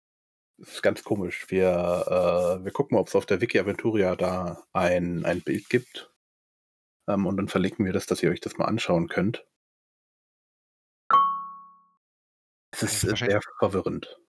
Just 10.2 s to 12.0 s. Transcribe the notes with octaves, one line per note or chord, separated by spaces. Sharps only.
C#6 E6